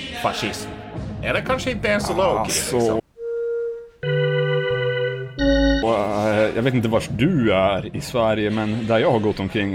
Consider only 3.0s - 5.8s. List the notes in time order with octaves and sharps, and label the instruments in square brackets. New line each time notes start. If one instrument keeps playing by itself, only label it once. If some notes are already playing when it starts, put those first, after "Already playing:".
[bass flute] A#4
[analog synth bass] D3 [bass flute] G4 [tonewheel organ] B4
[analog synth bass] C3
[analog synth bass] G#1 [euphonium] C#4 [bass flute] C#5 [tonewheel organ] F#6 A#6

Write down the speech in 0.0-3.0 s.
fascism. Eller kanske inte ens så low-key. Alltså, liksom.